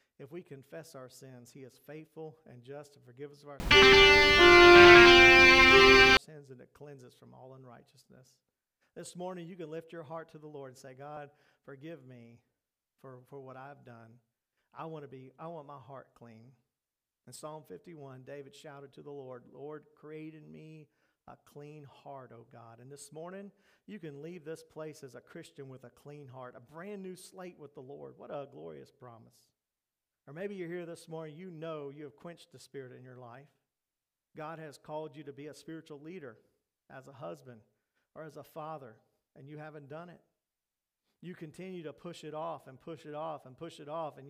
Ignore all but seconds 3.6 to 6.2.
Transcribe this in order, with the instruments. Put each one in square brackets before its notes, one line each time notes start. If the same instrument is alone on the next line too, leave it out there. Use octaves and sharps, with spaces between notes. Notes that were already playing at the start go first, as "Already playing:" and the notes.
[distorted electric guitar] D4 [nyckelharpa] G4
[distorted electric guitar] C4
D4
[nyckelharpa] F4
[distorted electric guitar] G3
A3
A#3
C4
[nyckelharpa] G4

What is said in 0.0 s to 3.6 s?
if we confess our sins, He is faithful and just to forgive us of our